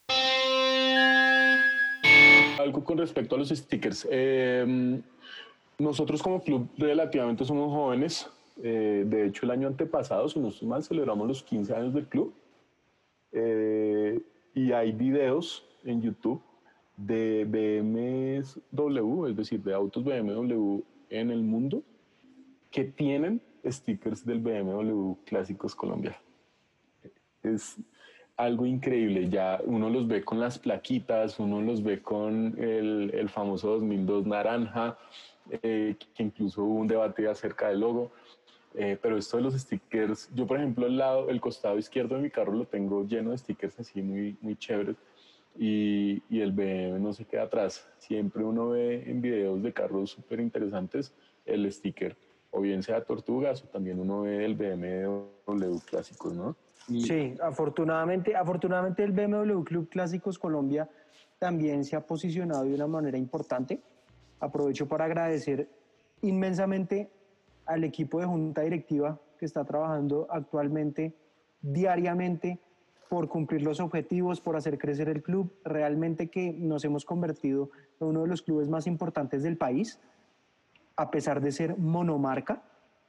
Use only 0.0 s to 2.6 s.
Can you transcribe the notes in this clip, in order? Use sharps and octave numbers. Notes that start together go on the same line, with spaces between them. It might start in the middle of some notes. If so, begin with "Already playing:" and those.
C4
G#6
A2 D3 C#7